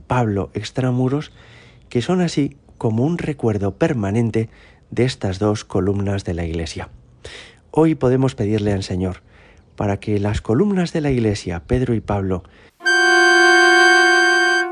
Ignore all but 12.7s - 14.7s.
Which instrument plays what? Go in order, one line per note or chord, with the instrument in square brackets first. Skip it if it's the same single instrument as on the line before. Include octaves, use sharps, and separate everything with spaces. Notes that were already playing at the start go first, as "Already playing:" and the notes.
[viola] F4 F#4 [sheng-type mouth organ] G6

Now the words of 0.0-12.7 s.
Pablo extramuros, que son así como un recuerdo permanente de estas dos columnas de la iglesia. Hoy podemos pedirle al Señor para que las columnas de la iglesia, Pedro y Pablo,